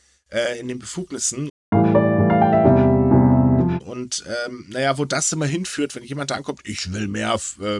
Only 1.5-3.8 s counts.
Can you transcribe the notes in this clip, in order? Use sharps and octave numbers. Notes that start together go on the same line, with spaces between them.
A2 E3 G3 F5
D5
A2 E3 G3
F5
G5
E5
E2 C3 G3
E2 C3 G3
F3